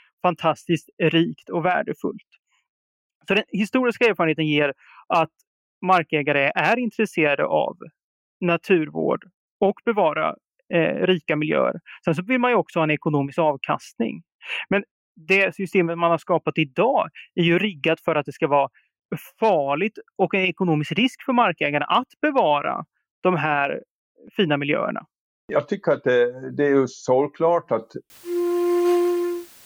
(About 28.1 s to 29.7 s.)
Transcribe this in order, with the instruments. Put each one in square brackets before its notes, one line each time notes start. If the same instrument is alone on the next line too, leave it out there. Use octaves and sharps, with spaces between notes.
[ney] F4